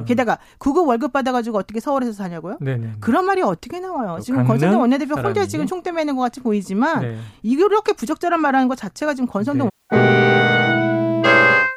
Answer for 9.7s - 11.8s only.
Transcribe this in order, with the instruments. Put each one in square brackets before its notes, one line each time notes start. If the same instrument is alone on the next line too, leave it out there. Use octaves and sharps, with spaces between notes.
[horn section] G2 D3 D#3 [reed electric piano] B2 G#3 A3 [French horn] G4 [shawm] F#5
[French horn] E4
[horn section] G2 C#4 G#4 [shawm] C5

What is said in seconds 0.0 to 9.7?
어. 게다가 구급 월급 받아가지고 어떻게 서울에서 사냐고요? 네네. 네. 그런 말이 어떻게 나와요? 지금 권성동 원내대표 혼자 지금 총대 매는 것 같이 보이지만 네. 이렇게 부적절한 말하는 것 자체가 지금 권성동 네.